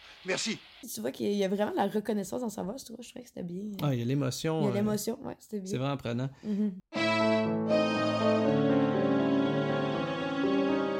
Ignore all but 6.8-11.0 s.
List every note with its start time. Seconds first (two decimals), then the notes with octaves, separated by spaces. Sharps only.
6.95 A2 E4 E5
7.20 A3
7.46 E3
7.70 C4 D#4 D#5
7.95 A2
8.20 A3
8.45 D3 C#4 C#5
8.70 C4
8.94 G3
9.19 E4
9.44 D3
9.69 C4
9.94 E3
10.19 C4
10.44 G3
10.69 D#4